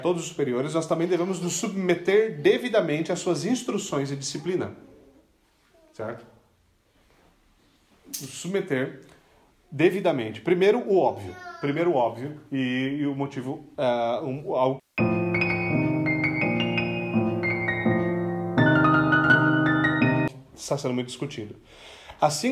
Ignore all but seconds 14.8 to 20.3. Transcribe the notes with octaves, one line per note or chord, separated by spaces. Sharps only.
A2 F3 D#7
C#7
D#7
C#7
C3 D#3
C7
C#7
A#2 F3 D#7
F7
D#7
A2 F3
C7
C#7
A#6
A2 F3
C3 D#3 A6
F#6
F6
D#6
F6
F#6
F6
C3 D#3 F#6
A6
A#6
C3 D#3 D#7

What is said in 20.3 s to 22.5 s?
que está sendo muito discutido. Assim